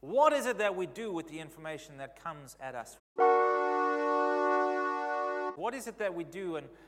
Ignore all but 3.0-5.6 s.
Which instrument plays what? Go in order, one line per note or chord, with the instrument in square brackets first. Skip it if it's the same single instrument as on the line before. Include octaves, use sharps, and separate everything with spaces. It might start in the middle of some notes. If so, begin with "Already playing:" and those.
[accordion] D4 F#4 [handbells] A#4 F#5 C#6